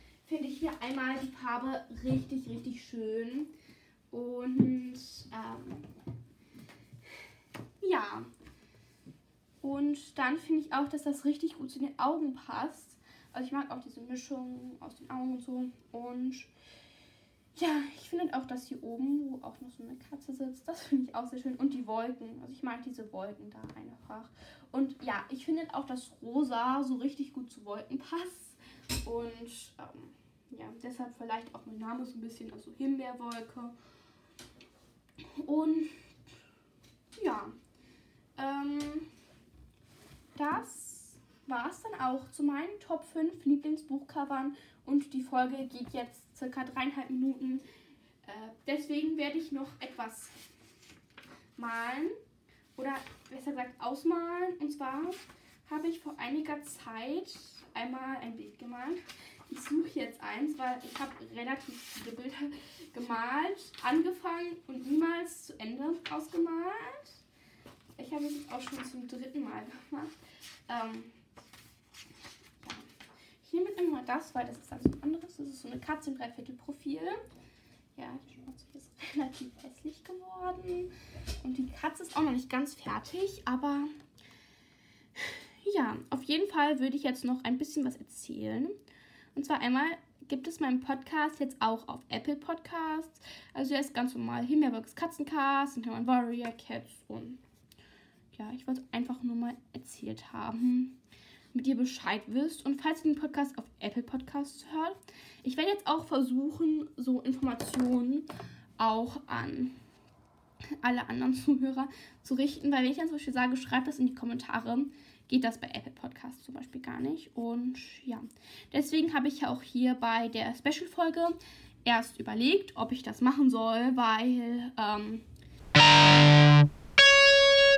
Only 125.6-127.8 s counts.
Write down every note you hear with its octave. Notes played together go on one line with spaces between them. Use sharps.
D3 A#5
C#5